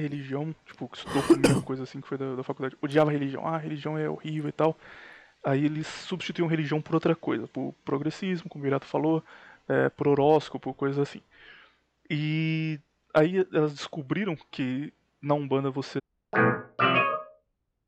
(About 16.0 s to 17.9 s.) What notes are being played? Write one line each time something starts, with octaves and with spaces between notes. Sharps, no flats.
B1 A2 F3 G#3
C2 C3 F3 D5 E5
C#5 D#5